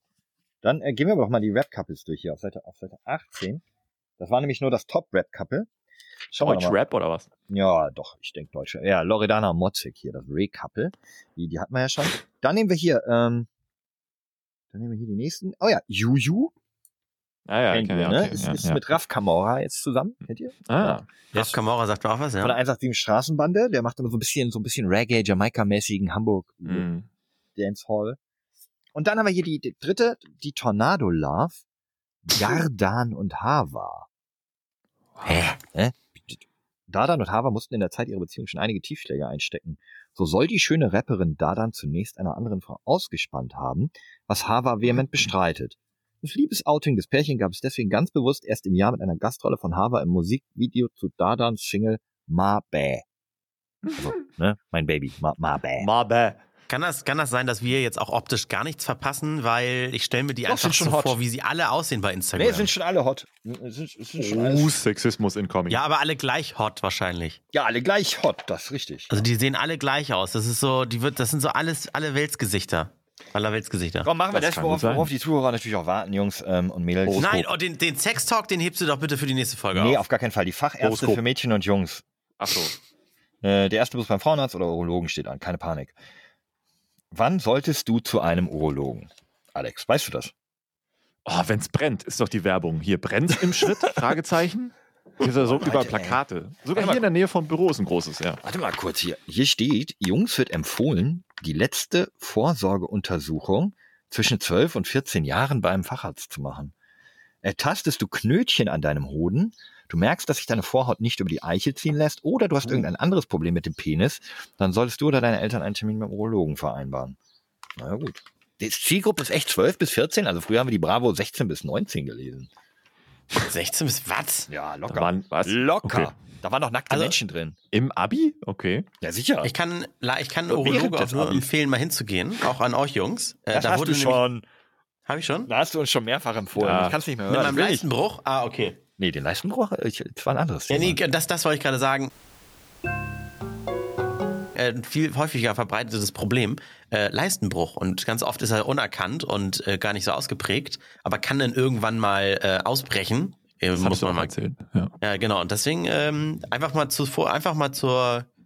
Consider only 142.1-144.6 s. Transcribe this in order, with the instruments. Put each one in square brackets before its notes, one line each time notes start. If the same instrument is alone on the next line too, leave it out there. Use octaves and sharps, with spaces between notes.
[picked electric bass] C#2 G#2 [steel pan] F4 F5 [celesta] G6 E7
[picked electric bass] A1 A3 [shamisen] G3
[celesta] F4 F#4 [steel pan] B4 C#5 [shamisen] F5
[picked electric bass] G2 A#2 C#4 [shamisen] F3 B4 C5 [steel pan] F#4 [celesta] F#6
[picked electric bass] E3 G3 [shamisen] G#4 C#5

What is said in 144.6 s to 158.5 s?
Äh, viel häufiger verbreitetes Problem. Äh, Leistenbruch. Und ganz oft ist er unerkannt und äh, gar nicht so ausgeprägt, aber kann dann irgendwann mal äh, ausbrechen. Äh, Das muss hast du man mal erzählt. Ja. Ja, genau. Und deswegen ähm, einfach mal zu vor, einfach mal zur